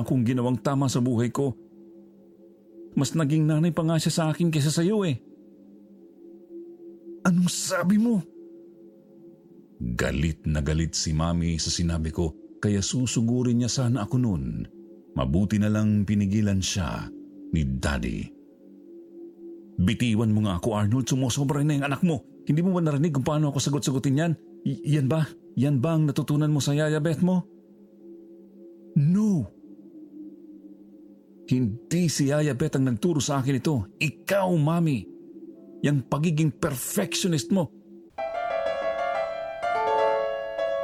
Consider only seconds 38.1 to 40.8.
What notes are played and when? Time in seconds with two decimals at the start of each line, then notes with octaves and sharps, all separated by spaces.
38.18 E5 G5
38.34 D5 F5
38.50 C#5 E5
38.66 C#5 E5
38.82 C#5 E5
38.98 D5 F5
39.14 E5 G5
39.63 D5 F5
39.75 A4
39.87 A4 C#5
39.98 C#5 E5
40.58 C#5 E5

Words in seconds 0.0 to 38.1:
akong ginawang tama sa buhay ko. Mas naging nanay pa nga siya sa akin kaysa sa iyo eh. Anong sabi mo? Galit na galit si Mami sa sinabi ko kaya susugurin niya sana ako noon. Mabuti na lang pinigilan siya ni Daddy. Bitiwan mo nga ako Arnold, sumusobra na yung anak mo. Hindi mo ba narinig kung paano ako sagot-sagutin yan? Y- yan ba? Yan ba ang natutunan mo sa Yaya Beth mo? No. Hindi si Yaya Beth ang nagturo sa akin ito. Ikaw, Mami. Yang pagiging perfectionist mo.